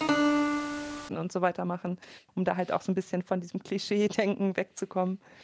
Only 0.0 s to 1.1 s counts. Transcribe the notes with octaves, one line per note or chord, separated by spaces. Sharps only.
D#4
D4